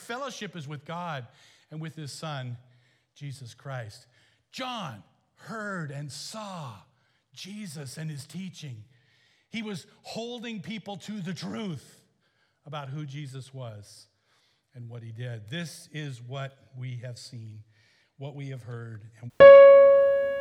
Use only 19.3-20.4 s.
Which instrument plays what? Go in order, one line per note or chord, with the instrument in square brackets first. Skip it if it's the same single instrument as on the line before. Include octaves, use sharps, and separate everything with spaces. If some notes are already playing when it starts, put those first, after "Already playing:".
[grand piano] C#5